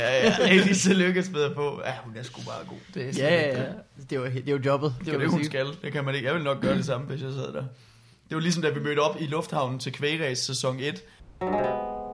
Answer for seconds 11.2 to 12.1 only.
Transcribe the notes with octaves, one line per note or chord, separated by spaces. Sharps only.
F#3
G2
G#3
C3
B3